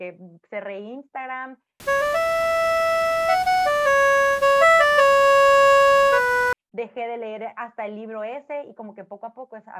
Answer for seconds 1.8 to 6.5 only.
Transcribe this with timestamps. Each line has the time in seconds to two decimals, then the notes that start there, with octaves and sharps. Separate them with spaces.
1.87 C#5
2.01 D5
2.14 E5
3.28 F#5
3.46 F#5
3.66 D5
3.85 C#5
4.42 C#5
4.61 E5
4.80 D5
4.98 C#5
6.12 B4